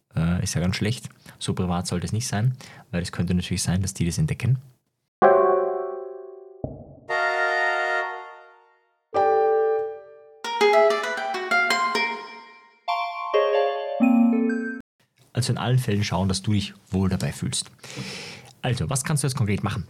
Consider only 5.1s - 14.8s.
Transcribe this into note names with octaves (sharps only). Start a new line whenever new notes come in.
F#4 G4 C5 C#5 E5 G5
F#4 A#4 D#5 F5 A5 A#5
G4 A4 D5 G5
A#4
G#4
E5
D5
B4
G5
F#4
F5
C6
A#4
F5 A5 A#5 C6 C#6 D7
G#4 C5 C#5 D#5 C#6
C#5 D5 F5 A5
A#3 C4 D#7
A4
G6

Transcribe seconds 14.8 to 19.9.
Also in allen Fällen schauen, dass du dich wohl dabei fühlst. Also, was kannst du jetzt konkret machen?